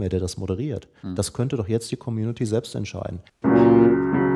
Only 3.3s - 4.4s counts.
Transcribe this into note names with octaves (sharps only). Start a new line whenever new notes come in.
C#2 A#2 C#3 F#3
C#3 F#3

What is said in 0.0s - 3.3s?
mehr, der das moderiert. Mhm. Das könnte doch jetzt die Community selbst entscheiden.